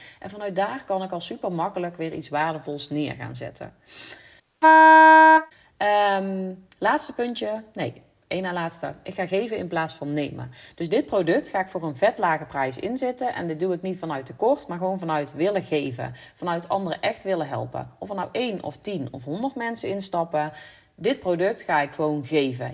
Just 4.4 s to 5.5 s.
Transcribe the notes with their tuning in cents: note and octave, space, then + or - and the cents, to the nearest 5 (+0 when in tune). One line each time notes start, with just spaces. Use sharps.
D#4 +35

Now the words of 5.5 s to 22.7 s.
Um, laatste puntje, nee, één na laatste. Ik ga geven in plaats van nemen. Dus dit product ga ik voor een vet lage prijs inzetten. En dit doe ik niet vanuit tekort, maar gewoon vanuit willen geven. Vanuit anderen echt willen helpen. Of er nou één of tien of honderd mensen instappen dit product ga ik gewoon geven.